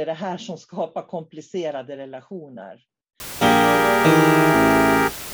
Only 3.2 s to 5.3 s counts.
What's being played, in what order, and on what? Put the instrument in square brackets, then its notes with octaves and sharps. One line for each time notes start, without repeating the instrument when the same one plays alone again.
[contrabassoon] A#1 [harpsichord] A#2 G3 [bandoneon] G4 G#4 A#4
[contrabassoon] D#3 [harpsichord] E3
[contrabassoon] A1